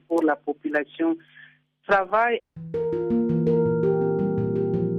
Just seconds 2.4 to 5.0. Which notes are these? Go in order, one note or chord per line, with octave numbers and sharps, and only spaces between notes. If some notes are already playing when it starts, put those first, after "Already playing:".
E3
A#4
F4
A#3
E3
A#4
A#2
G4
C4
G3
A#2
G4
F3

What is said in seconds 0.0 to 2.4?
pour la population travaille